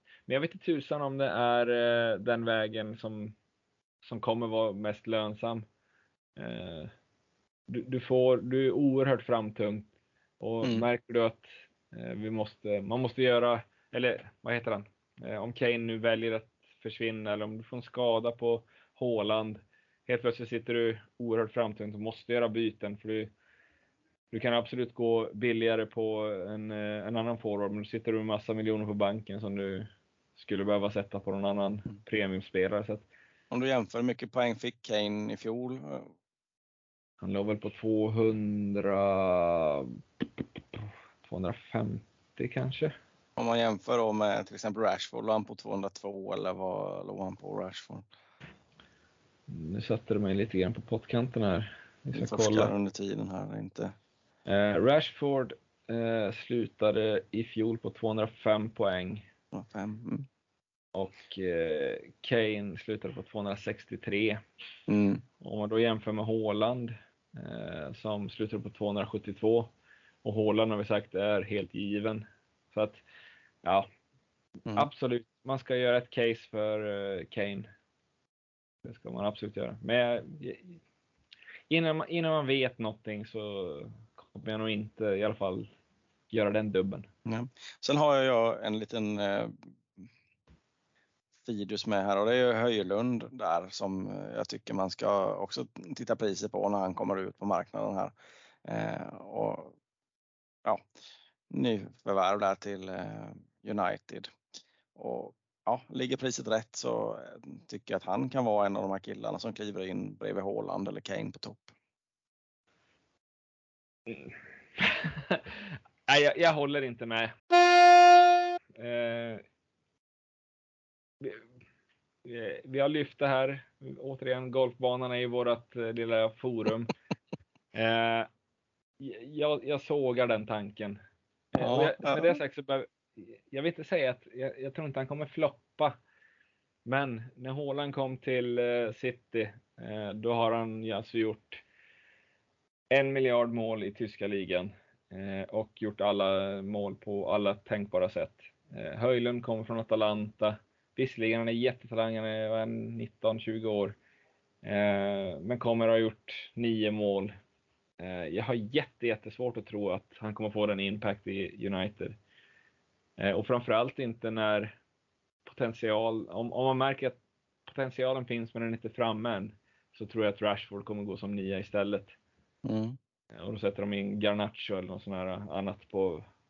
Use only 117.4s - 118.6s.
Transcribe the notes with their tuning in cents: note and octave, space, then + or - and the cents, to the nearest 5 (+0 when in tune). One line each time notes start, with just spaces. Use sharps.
F4 +20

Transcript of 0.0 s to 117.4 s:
men jag vet inte tusan om det är eh, den vägen som, som kommer vara mest lönsam. Eh, du, du, får, du är oerhört framtung och mm. märker du att eh, vi måste, man måste göra, eller vad heter han? Om Kane nu väljer att försvinna eller om du får en skada på Håland. Helt plötsligt sitter du oerhört framtungt och måste göra byten för du, du kan absolut gå billigare på en, en annan forward, men sitter du med massa miljoner på banken som du skulle behöva sätta på någon annan mm. premiumspelare. Så att, Om du jämför, hur mycket poäng fick Kane i fjol? Han låg väl på 200, 250 kanske. Om man jämför då med till exempel Rashford, låg han på 202 eller vad låg han på Rashford? Nu satte du mig lite grann på pottkanten här. Vi ska kolla. under tiden här, inte. Eh, Rashford eh, slutade i fjol på 205 poäng. Mm. Och eh, Kane slutade på 263. Mm. Om man då jämför med Håland eh, som slutade på 272 och Håland har vi sagt är helt given. Så att ja, mm. absolut, man ska göra ett case för eh, Kane. Det ska man absolut göra. Men innan man, innan man vet någonting så kommer jag nog inte i alla fall göra den dubben. Nej. Sen har jag en liten eh, Fidus med här och det är Höjlund där som eh, jag tycker man ska också titta priset på när han kommer ut på marknaden här. Eh, och ja, nyförvärv där till eh, United. Och ja, ligger priset rätt så eh, tycker jag att han kan vara en av de här killarna som kliver in bredvid Haaland eller Kane på topp. Mm. Nej, jag, jag, håller inte med.